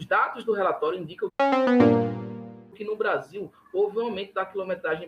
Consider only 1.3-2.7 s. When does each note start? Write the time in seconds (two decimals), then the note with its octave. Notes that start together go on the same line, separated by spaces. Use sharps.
1.40 C#4
1.52 C4
1.67 B3
1.80 G2 A#2 A#3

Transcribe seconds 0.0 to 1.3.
dados do relatório indicam